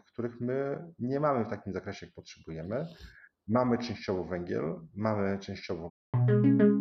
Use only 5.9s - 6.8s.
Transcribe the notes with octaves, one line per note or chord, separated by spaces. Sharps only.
B2
G#3
C#4
G#3